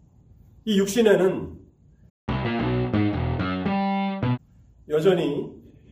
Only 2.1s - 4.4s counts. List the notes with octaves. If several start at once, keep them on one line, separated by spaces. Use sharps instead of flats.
C2
A#2
B1
G#2
E1
F#2
G3
B2